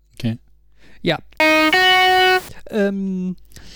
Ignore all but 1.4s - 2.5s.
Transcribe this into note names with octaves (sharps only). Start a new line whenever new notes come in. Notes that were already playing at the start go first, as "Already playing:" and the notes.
Already playing: D#4
F#4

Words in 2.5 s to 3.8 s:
ähm,